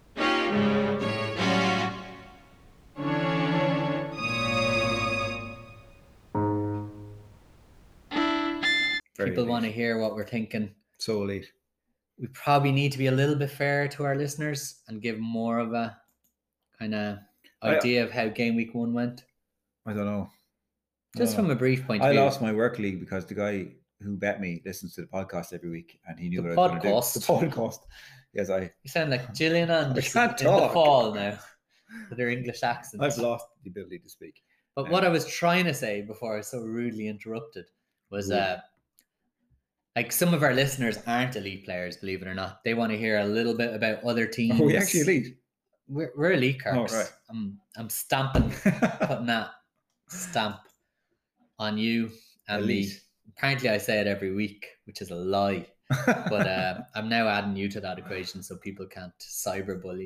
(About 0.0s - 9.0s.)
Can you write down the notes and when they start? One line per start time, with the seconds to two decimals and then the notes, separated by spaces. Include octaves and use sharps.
0.16 A#3 C#4 D#4 F4 G4 C#5
0.49 G#2 C#3 G3 G#3
0.99 A2 C#5
1.36 A2 F#3 G3 C#4 F4 F#4
2.99 D3 E3 C#4 D4 C#5
4.20 G#1 A#2 C#5 D#6
6.35 G#2
8.11 D4 E4
8.62 A6 C7